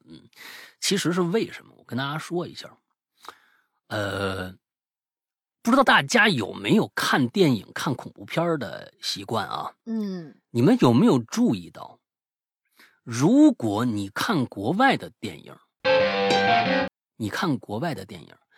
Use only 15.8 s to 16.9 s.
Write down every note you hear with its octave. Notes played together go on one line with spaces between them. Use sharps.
C#4 A4 C5
G2
B4
G5
A#2 A3 F5
F#2 C4